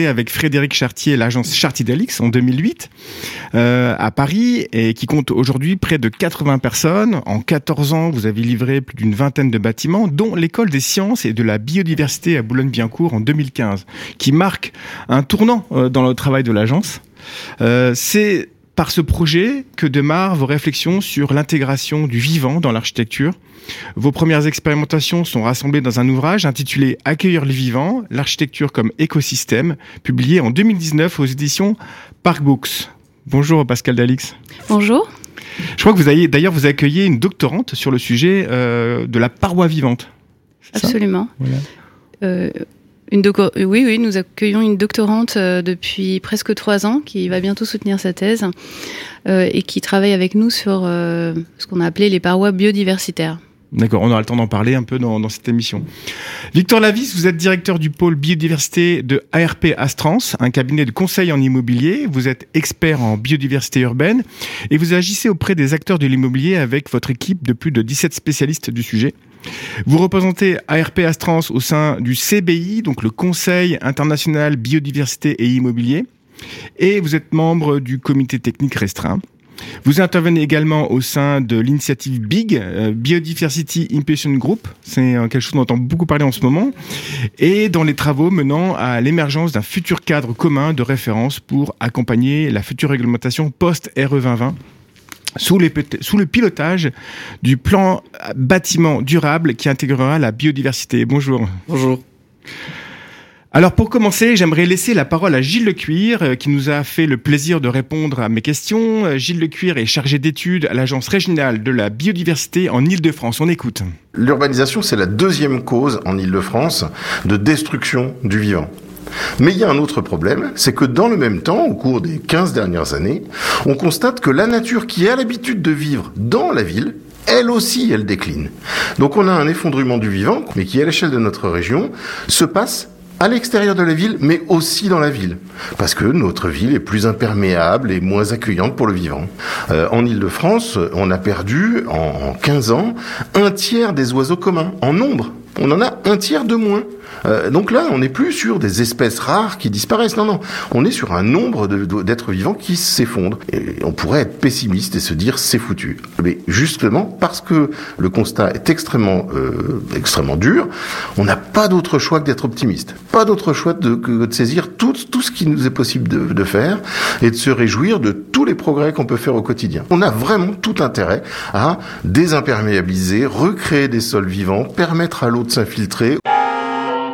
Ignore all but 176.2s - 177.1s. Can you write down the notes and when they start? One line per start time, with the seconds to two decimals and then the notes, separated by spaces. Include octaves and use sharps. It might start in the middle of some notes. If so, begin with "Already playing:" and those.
176.26 C3 A#3 G#4 A#4 D#5 G5 G#5
176.87 B4 E5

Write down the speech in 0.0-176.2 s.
avec Frédéric Chartier l'agence Chartier Dalix en 2008 euh, à Paris et qui compte aujourd'hui près de 80 personnes. En 14 ans, vous avez livré plus d'une vingtaine de bâtiments, dont l'école des sciences et de la biodiversité à Boulogne-Billancourt en 2015, qui marque un tournant euh, dans le travail de l'agence. Euh, c'est par ce projet que démarrent vos réflexions sur l'intégration du vivant dans l'architecture. Vos premières expérimentations sont rassemblées dans un ouvrage intitulé Accueillir le vivant, l'architecture comme écosystème, publié en 2019 aux éditions Park Books. Bonjour Pascal Dalix. Bonjour. Je crois que vous avez d'ailleurs vous accueilli une doctorante sur le sujet euh, de la paroi vivante. Absolument. Euh, une oui, oui, nous accueillons une doctorante euh, depuis presque trois ans qui va bientôt soutenir sa thèse euh, et qui travaille avec nous sur euh, ce qu'on a appelé les parois biodiversitaires. D'accord, on aura le temps d'en parler un peu dans, dans, cette émission. Victor Lavis, vous êtes directeur du pôle biodiversité de ARP Astrans, un cabinet de conseil en immobilier. Vous êtes expert en biodiversité urbaine et vous agissez auprès des acteurs de l'immobilier avec votre équipe de plus de 17 spécialistes du sujet. Vous représentez ARP Astrans au sein du CBI, donc le Conseil international biodiversité et immobilier, et vous êtes membre du comité technique restreint. Vous intervenez également au sein de l'initiative BIG, euh, Biodiversity Impulsion Group. C'est euh, quelque chose dont on entend beaucoup parler en ce moment. Et dans les travaux menant à l'émergence d'un futur cadre commun de référence pour accompagner la future réglementation post-RE 2020 sous, sous, le pilotage du plan bâtiment durable qui intégrera la biodiversité. Bonjour. Bonjour. Alors pour commencer, j'aimerais laisser la parole à Gilles Lecuir, euh, qui nous a fait le plaisir de répondre à mes questions. Euh, Gilles Lecuir est chargé d'études à l'Agence régionale de la biodiversité en Ile-de-France. On écoute. L'urbanisation, c'est la deuxième cause en Ile-de-France de destruction du vivant. Mais il y a un autre problème, c'est que dans le même temps, au cours des 15 dernières années, on constate que la nature qui a l'habitude de vivre dans la ville, elle aussi, elle décline. Donc on a un effondrement du vivant, mais qui, à l'échelle de notre région, se passe à l'extérieur de la ville, mais aussi dans la ville. Parce que notre ville est plus imperméable et moins accueillante pour le vivant. Euh, en Ile-de-France, on a perdu, en 15 ans, un tiers des oiseaux communs, en nombre. On en a un tiers de moins. Euh, donc là, on n'est plus sur des espèces rares qui disparaissent. Non, non. On est sur un nombre d'êtres vivants qui s'effondrent. Et on pourrait être pessimiste et se dire c'est foutu. Mais justement, parce que le constat est extrêmement, euh, extrêmement dur, on n'a pas d'autre choix que d'être optimiste. Pas d'autre choix que de saisir tout, tout ce qui nous est possible de faire et de se réjouir de tous les progrès qu'on peut faire au quotidien. On a vraiment tout intérêt à désimperméabiliser, recréer des sols vivants, permettre à l'eau de s'infiltrer,